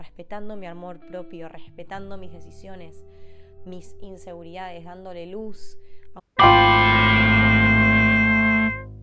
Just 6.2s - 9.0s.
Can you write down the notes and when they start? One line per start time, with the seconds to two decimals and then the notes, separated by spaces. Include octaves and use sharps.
6.39 G#1 A3 F4 C5 G5 B5 D6